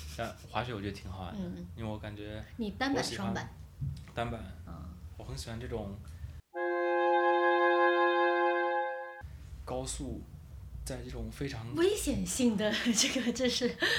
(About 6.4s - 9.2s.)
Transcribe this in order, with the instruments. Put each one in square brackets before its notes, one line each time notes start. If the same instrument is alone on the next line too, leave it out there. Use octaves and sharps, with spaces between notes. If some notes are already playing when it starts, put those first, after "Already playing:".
[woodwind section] F4 C5 G#5